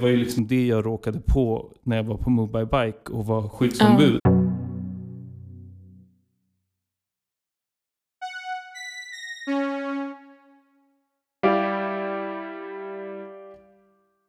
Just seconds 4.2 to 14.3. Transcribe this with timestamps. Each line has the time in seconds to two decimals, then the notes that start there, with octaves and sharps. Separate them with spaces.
4.25 F#2 B2
8.21 F#5
8.74 B6
9.12 A#6
9.47 C#4
11.43 G3 E4 G4 D5 F5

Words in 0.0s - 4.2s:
var ju liksom det jag råkade på när jag var på by Bike och var skyddsombud.